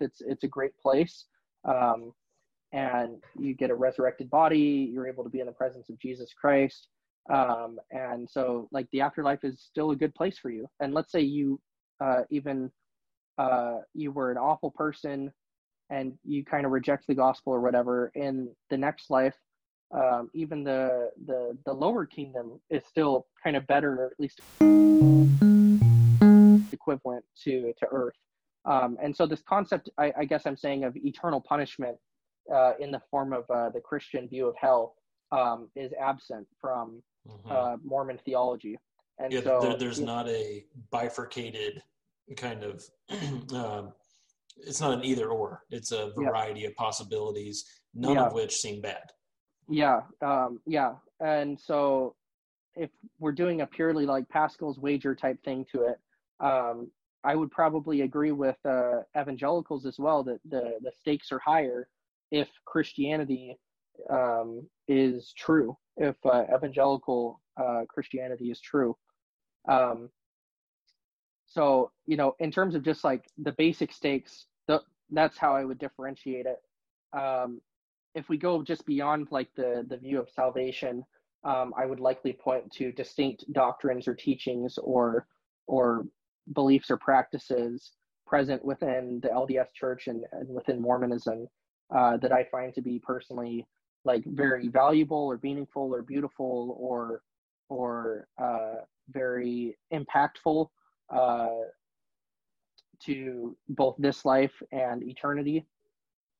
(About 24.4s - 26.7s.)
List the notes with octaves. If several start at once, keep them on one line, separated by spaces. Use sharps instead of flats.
G#3 D#4
C#3
G#3
A#2
G#3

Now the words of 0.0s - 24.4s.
It's it's a great place, um, and you get a resurrected body. You're able to be in the presence of Jesus Christ, um, and so like the afterlife is still a good place for you. And let's say you uh, even uh, you were an awful person and you kind of reject the gospel or whatever in the next life um, even the, the the lower kingdom is still kind of better or at least